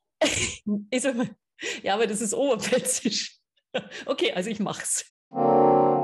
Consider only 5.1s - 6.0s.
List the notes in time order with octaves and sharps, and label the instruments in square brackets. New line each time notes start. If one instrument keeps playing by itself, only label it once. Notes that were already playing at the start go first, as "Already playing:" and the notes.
[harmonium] D3 F#3 A#3 C4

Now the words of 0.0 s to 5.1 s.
Oh. ja, aber das ist oberpelzisch. Okay, also ich mach's.